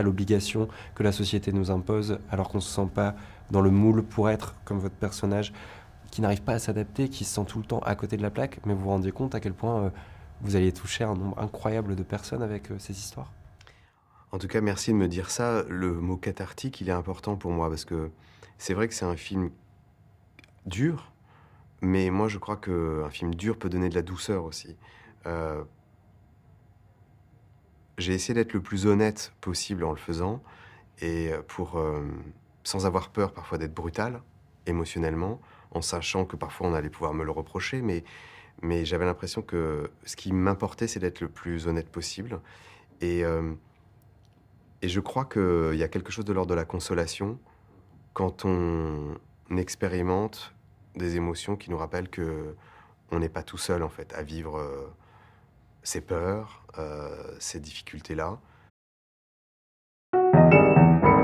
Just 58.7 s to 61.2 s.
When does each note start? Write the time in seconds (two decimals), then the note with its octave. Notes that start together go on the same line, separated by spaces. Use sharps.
60.13 F#4
60.33 E2 D#5
60.51 G#1 G3 D4 G#4 C#7 E7
60.76 E2
61.02 D#1 G#1 B5 C#7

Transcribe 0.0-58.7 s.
l'obligation que la société nous impose, alors qu'on ne se sent pas dans le moule pour être comme votre personnage qui n'arrive pas à s'adapter, qui se sent tout le temps à côté de la plaque, mais vous vous rendiez compte à quel point vous alliez toucher un nombre incroyable de personnes avec ces histoires En tout cas, merci de me dire ça. Le mot cathartique, il est important pour moi parce que c'est vrai que c'est un film dur, mais moi je crois qu'un film dur peut donner de la douceur aussi. Euh, j'ai essayé d'être le plus honnête possible en le faisant, et pour, euh, sans avoir peur parfois d'être brutal émotionnellement, en sachant que parfois on allait pouvoir me le reprocher, mais, mais j'avais l'impression que ce qui m'importait, c'est d'être le plus honnête possible. Et, euh, et je crois qu'il y a quelque chose de l'ordre de la consolation quand on expérimente des émotions qui nous rappellent que on n'est pas tout seul en fait à vivre euh, ces peurs, euh, ces difficultés-là.